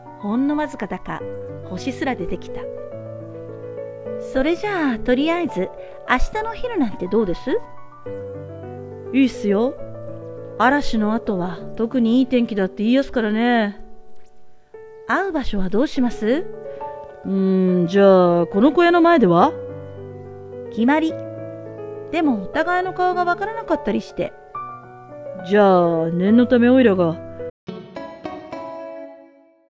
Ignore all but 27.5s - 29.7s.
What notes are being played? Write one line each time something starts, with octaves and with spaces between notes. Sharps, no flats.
F#3 A3
C#4 E4
D#4 F#4
C#4 E4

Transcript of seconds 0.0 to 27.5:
ほんのわずかだか星すら出てきた。それじゃあ、とりあえず、明日の昼なんてどうです？いいっすよ。嵐の後は特にいい天気だって言いやすからね。会う場所はどうします？うーん、じゃあ、この小屋の前では？決まり。でも、お互いの顔がわからなかったりして。じゃあ、念のためおいらが、